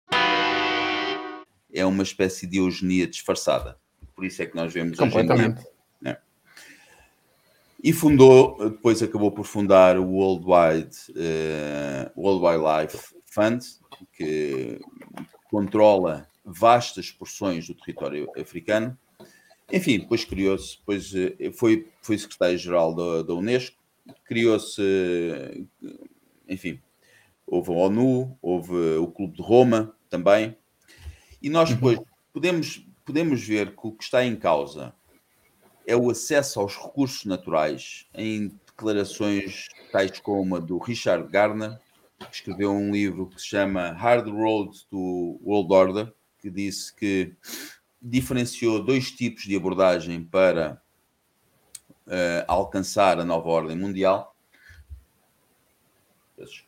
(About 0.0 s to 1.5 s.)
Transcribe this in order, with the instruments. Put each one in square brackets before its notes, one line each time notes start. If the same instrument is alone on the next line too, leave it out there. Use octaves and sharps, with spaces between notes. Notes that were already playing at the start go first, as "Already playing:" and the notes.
[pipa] B3 [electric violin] D#4 F#4 [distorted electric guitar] G4 F5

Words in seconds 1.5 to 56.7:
é uma espécie de eugenia disfarçada. Por isso é que nós vemos hoje em dia. E fundou, depois acabou por fundar o Worldwide, uh, World Wildlife Fund, que controla vastas porções do território africano. Enfim, depois criou-se, depois foi, foi secretário-geral da, da Unesco, criou-se, enfim, houve a ONU, houve o Clube de Roma também, e nós uhum. depois podemos, podemos ver que o que está em causa é o acesso aos recursos naturais em declarações tais como a do Richard Gardner, que escreveu um livro que se chama Hard Road to World Order, que disse que diferenciou dois tipos de abordagem para uh, alcançar a nova ordem mundial.